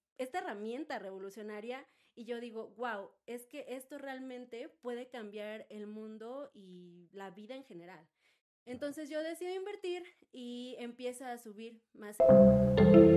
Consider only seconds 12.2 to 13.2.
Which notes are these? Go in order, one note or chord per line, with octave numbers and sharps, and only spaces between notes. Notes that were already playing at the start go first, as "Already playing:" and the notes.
Already playing: C5 E5
D2 C3 G3
F2 E3 G3 A4 C5
E4